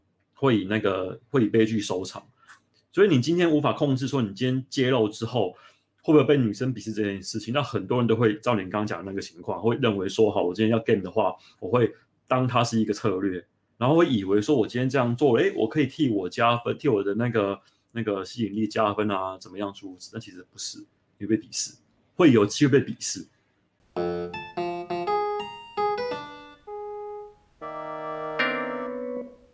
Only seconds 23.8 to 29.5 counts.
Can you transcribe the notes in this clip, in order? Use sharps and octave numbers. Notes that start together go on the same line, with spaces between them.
F2
A5
F3
F3
G#4
A#5
G#4
B4
D4
G#4
D#3 A#3 D5 E5
B3 C4 D4 A#4 B4 C#5